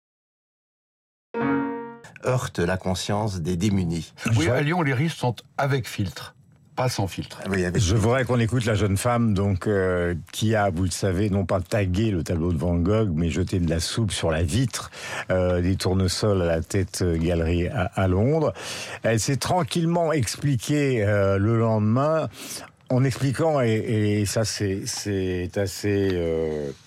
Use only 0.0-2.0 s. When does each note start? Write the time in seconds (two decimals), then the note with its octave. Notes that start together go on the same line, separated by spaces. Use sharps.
1.34 A#3
1.41 C#3
1.48 A#3